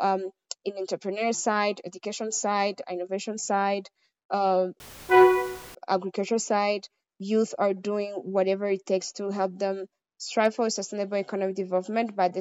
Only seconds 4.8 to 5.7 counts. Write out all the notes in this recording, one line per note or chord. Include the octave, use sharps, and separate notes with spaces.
F#4 B4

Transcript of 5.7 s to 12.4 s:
agriculture side, youth are doing whatever it takes to help them strive for sustainable economic development, but at the